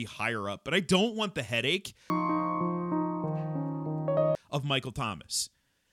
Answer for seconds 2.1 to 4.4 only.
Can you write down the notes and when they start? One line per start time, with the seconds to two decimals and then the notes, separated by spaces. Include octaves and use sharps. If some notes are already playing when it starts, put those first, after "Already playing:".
Already playing: F3 D#4 C6 C#6
2.29 D#4
2.61 F3
2.92 D#4
3.23 D#3
3.55 C#4
3.86 D#3
4.08 C#5
4.17 D#3 D#5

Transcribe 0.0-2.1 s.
higher up, but I don't want the headache